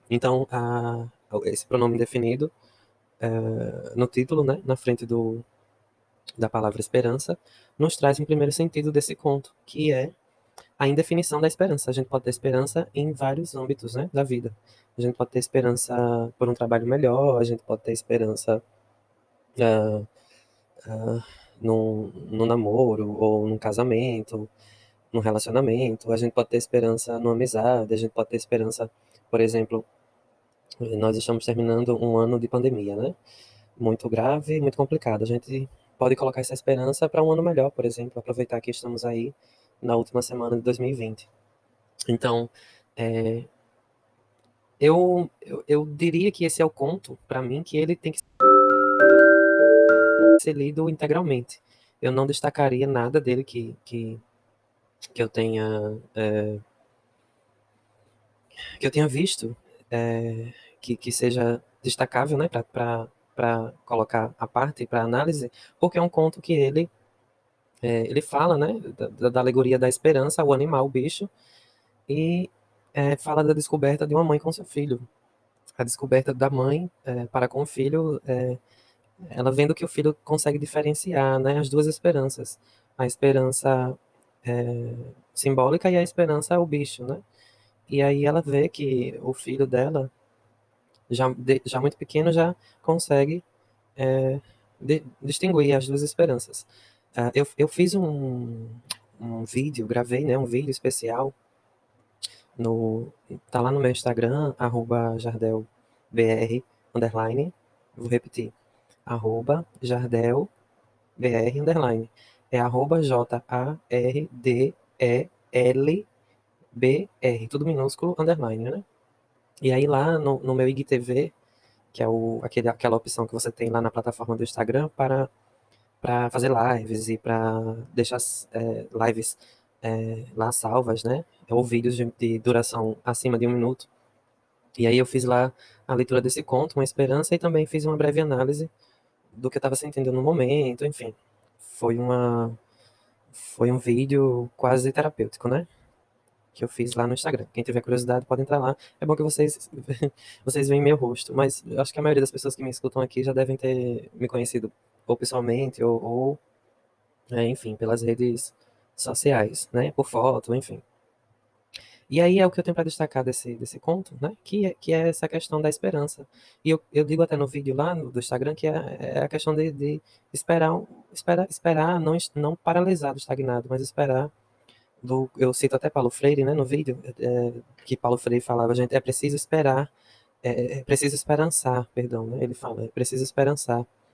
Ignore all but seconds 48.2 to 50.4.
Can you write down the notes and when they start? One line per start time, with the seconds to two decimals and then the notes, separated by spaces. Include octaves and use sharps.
48.40 D4 G4 C5 E6
48.70 F6
48.99 E4 G4 D5 G6
49.10 F6
49.19 G6
49.59 E4 A4 D5
49.89 F6
50.19 E4 B4 D5